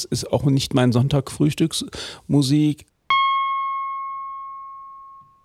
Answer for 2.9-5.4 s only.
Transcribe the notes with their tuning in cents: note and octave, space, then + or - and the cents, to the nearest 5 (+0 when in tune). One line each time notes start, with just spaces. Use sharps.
C#6 -35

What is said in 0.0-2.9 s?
ist auch nicht mein Sonntag-Frühstücksmusik,